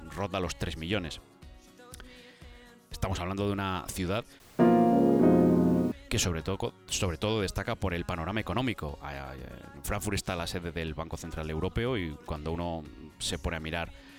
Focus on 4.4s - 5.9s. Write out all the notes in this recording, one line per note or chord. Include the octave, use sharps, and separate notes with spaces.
B1 B2 F3 A#3 F4
C#2 C#3
F2 B2 F3 G#3 D#4